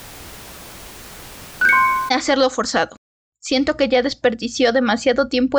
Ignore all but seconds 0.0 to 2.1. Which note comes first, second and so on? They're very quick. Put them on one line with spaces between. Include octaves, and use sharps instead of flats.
F#6 G6 C#7 C6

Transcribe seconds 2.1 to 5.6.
hacerlo forzado. Siento que ya desperdició demasiado tiempo